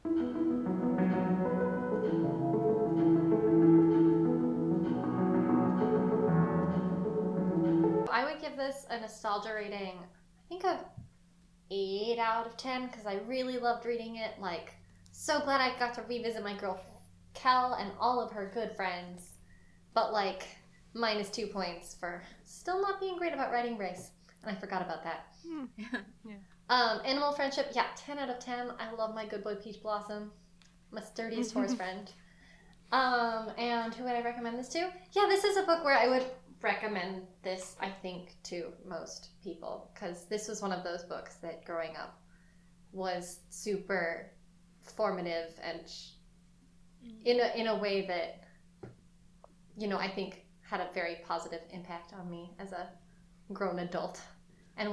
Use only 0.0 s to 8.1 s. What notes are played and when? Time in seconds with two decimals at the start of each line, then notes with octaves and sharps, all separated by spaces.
0.05 E4
0.20 B3
0.35 E4
0.50 B3
0.66 F#3
0.83 B3
0.98 F#3
1.14 F#3
1.29 F#3
1.45 B4
1.60 B4
1.75 B3
1.92 A3
2.07 E3
2.23 C#3
2.38 E3
2.53 A3
2.69 A3
2.85 E3
3.00 E3
3.16 E4
3.32 A3
3.47 E3
3.62 E3
3.78 A4
3.94 E3
4.09 E3
4.25 B3
4.40 B3
4.56 E3
4.71 F#3
4.87 B2
5.03 B2
5.18 F#3
5.34 F#3
5.49 B2
5.65 F#3
5.81 A3
5.96 F#3
6.11 A3
6.27 E2
6.42 E2
6.59 F#3
6.75 F#3
6.90 F#3
7.05 A3
7.22 F#3
7.37 F#3
7.51 E3
7.68 E3
7.84 A4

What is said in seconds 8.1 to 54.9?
I would give this a nostalgia rating, I think of 8 out of 10 because I really loved reading it. Like, so glad I got to revisit my girl Kel and all of her good friends. But, like, minus two points for still not being great about writing race. And I forgot about that. Yeah, Um, animal friendship, yeah, 10 out of 10. I love my good boy Peachblossom, my sturdiest horse friend. Um, and who would I recommend this to? Yeah, this is a book where I would recommend this, I think, to most people because this was one of those books that growing up was super formative and in a, in a way that, you know, I think had a very positive impact on me as a grown adult. And